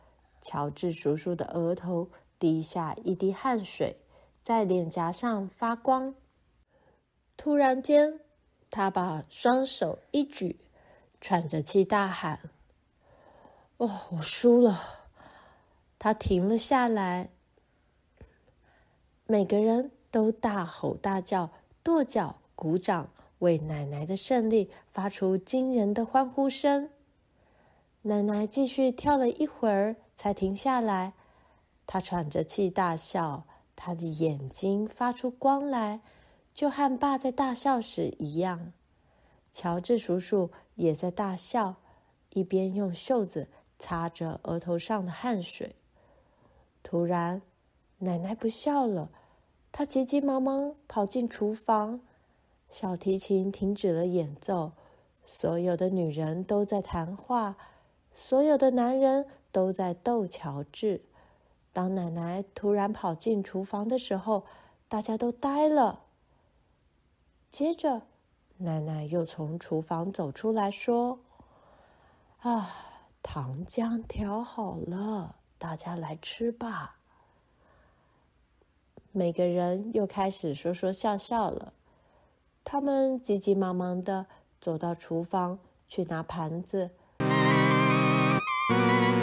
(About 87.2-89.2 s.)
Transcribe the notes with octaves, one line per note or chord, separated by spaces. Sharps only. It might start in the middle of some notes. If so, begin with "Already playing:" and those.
Already playing: C3 D#3 G3
A#5 C6
C6
B5 C#6
C6 D6
C#6 D#6
D6
D#6
C6 D6
A#2 F#3 B3 C#6
D6
B5 C#6
B5